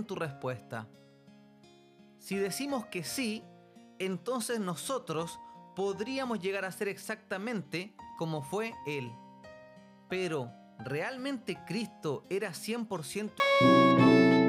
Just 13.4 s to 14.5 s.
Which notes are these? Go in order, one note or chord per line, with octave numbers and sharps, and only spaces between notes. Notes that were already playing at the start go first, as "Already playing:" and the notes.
Already playing: C#5
C3 F#3 C#4 E4
C3 F#3 C#4 E4 A4